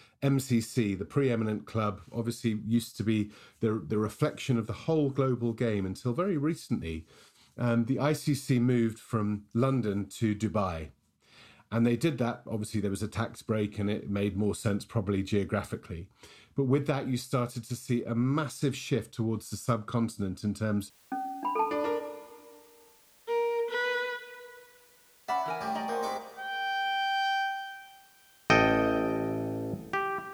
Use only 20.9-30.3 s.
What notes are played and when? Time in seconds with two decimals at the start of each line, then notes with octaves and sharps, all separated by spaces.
21.12 C#4
21.43 D4 B5
21.55 A4 A5
21.71 D4
21.84 D4 A#4
23.28 A#4
23.71 B4
25.28 C#4 D5 E5 F#5 B5
25.46 E3 A#4 G#5
25.61 A2 G3 G4
25.75 D5 D#5 A#5
25.88 A#3 D#4 F#4 C5
26.03 G#2 C3 D#4 B5 C#6 D6
26.39 G5
28.50 A1 A4 D#5 G5
29.93 G4